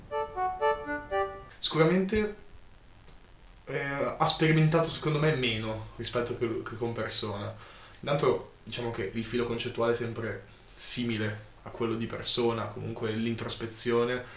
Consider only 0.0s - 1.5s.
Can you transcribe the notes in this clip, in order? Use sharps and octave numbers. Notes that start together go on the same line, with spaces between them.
A4 D5
F#4
A4 D5
D4
G4 D5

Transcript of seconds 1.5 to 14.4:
Sicuramente eh, ha sperimentato secondo me meno rispetto che, che con persona. Intanto diciamo che il filo concettuale è sempre simile a quello di persona, comunque l'introspezione